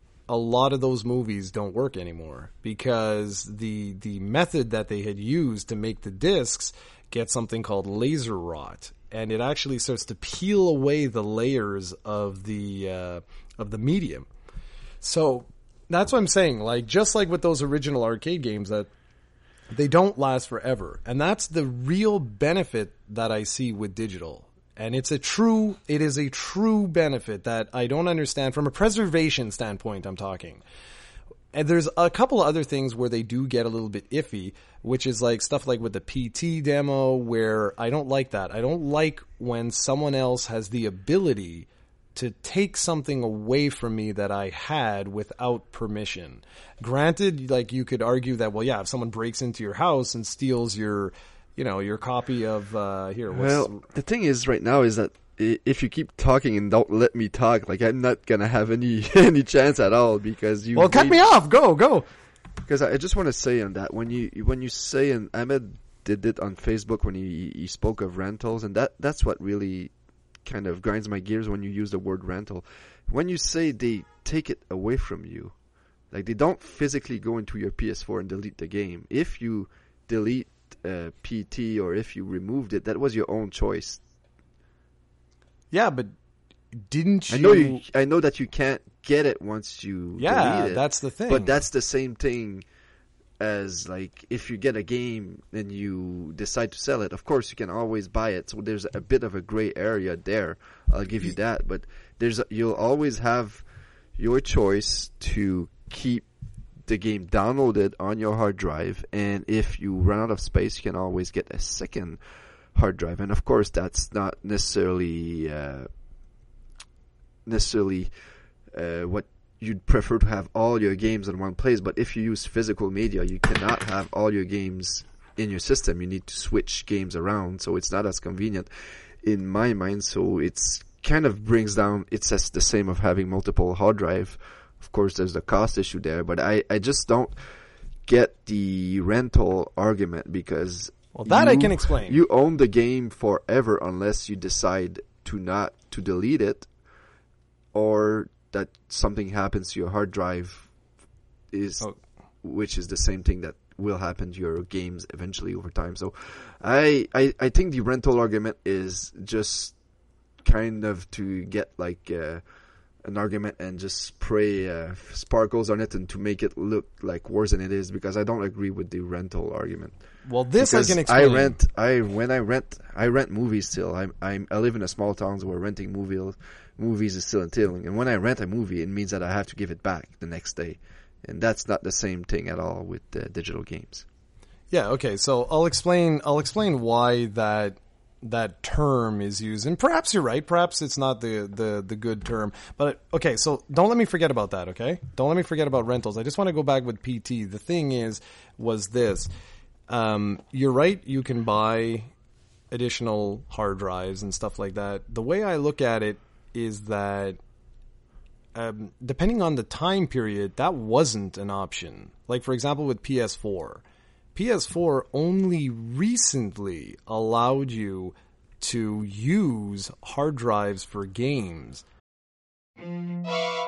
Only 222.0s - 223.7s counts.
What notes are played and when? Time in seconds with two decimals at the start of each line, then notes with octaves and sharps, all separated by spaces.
222.78 F3
223.27 B4 E5 F5 C#6 D6